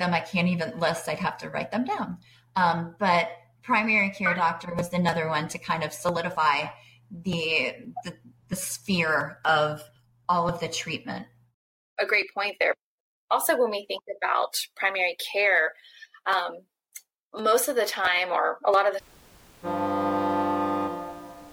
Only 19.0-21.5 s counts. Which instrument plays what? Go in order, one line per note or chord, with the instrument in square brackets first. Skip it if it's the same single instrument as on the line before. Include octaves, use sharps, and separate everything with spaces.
[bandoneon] G2 F3